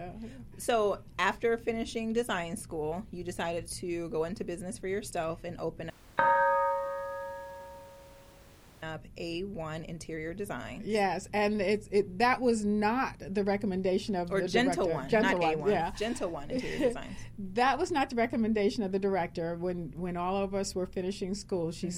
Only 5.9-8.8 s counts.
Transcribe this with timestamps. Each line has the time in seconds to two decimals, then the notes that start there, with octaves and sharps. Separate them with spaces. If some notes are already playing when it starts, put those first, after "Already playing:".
6.19 C#5 A#5 D#6 G6